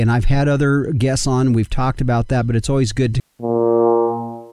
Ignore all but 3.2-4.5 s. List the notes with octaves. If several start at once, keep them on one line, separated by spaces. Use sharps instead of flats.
A#2